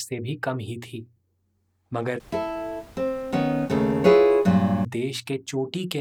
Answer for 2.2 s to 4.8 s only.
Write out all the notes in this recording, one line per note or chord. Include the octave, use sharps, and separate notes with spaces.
E4 A4
C4
D#3 B3 C#4
D#2 C#3 A3
E4 F4 G#4 B4 C#5
G2 A#2 F#3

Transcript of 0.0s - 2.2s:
से भी कम ही थी। मगर